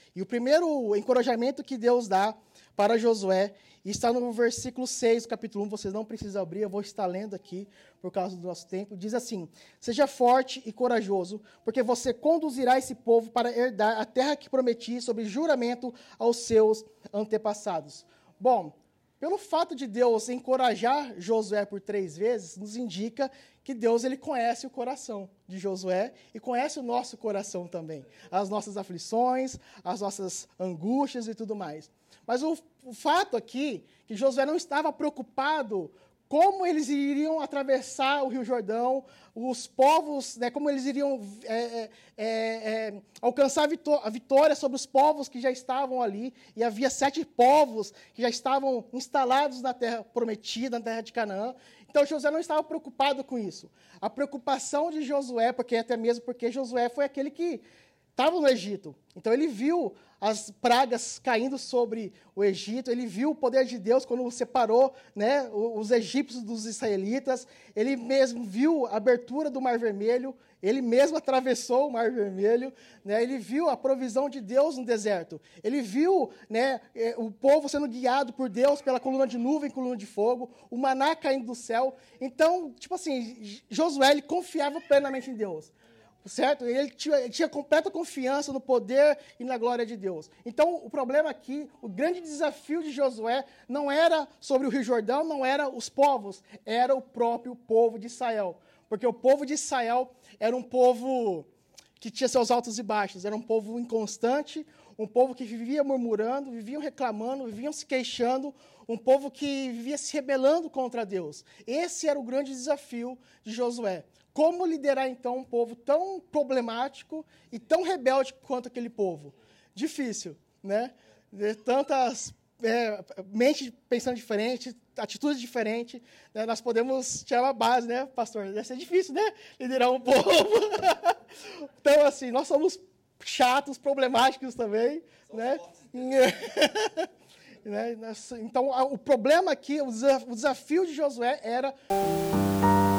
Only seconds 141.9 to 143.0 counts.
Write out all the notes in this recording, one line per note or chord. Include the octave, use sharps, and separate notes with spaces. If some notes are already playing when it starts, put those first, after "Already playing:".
Already playing: G3 G5
E3
G2
G2 A#5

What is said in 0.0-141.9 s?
E o primeiro encorajamento que Deus dá para Josué está no versículo 6 do capítulo 1, vocês não precisam abrir, eu vou estar lendo aqui por causa do nosso tempo. Diz assim: Seja forte e corajoso, porque você conduzirá esse povo para herdar a terra que prometi sob juramento aos seus antepassados. Bom, pelo fato de Deus encorajar Josué por três vezes, nos indica que Deus ele conhece o coração de Josué e conhece o nosso coração também, as nossas aflições, as nossas angústias e tudo mais. Mas o, o fato aqui que Josué não estava preocupado como eles iriam atravessar o Rio Jordão, os povos, né, como eles iriam é, é, é, é alcançar a vitória sobre os povos que já estavam ali. E havia sete povos que já estavam instalados na terra prometida, na terra de Canaã. Então Josué não estava preocupado com isso. A preocupação de Josué, porque até mesmo porque Josué foi aquele que estava no Egito. Então ele viu as pragas caindo sobre o Egito, ele viu o poder de Deus quando separou né, os egípcios dos israelitas, ele mesmo viu a abertura do Mar Vermelho, ele mesmo atravessou o Mar Vermelho, né, ele viu a provisão de Deus no deserto, ele viu né, eh, o povo sendo guiado por Deus pela coluna de nuvem, coluna de fogo, o maná caindo do céu. Então, tipo assim, Josué ele confiava plenamente em Deus certo? Ele tinha, ele tinha, completa confiança no poder e na glória de Deus. Então, o problema aqui, o grande desafio de Josué não era sobre o Rio Jordão, não era os povos, era o próprio povo de Israel. Porque o povo de Israel era um povo que tinha seus altos e baixos, era um povo inconstante, um povo que vivia murmurando, viviam reclamando, viviam se queixando, um povo que vivia se rebelando contra Deus. Esse era o grande desafio de Josué. Como liderar então um povo tão problemático e tão rebelde quanto aquele povo? Difícil, né? Tantas é, mente pensando diferente, atitudes diferentes, né? nós podemos tirar uma base, né, pastor? Deve ser difícil, né? Liderar um povo. então, assim, nós somos chatos, problemáticos também, né? né? Então, o problema aqui, o desafio de Josué era